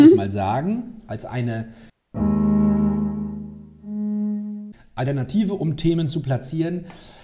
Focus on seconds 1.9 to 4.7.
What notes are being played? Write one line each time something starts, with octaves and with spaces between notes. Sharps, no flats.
D#2 G#3
G#3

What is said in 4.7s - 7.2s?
Alternative, um Themen zu platzieren.